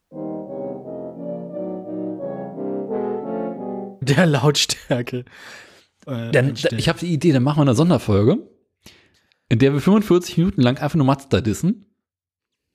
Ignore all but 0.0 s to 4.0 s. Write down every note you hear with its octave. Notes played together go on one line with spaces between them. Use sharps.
D#2 D#3 G3 B3 D#4 C5
E2 C3 D#3 G3 B3 C#5
F2 C3 E3 A3 C#4 D#5
C#3 F3 A#3 C#4 D5
A2 F#3 B3 D#4 D5
A#2 F#3 A#3 D#4 D5
F2 C#3 E3 G3 C#5
C3 E3 G3 A#3 D4 C5
B2 G#3 B3 A4
D3 F3 A3 C#4
B2 G3 B3 G#4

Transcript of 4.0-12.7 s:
der Lautstärke. Äh, Dann, ich habe die Idee, dann machen wir eine Sonderfolge, in der wir 45 Minuten lang einfach nur Mazda dissen.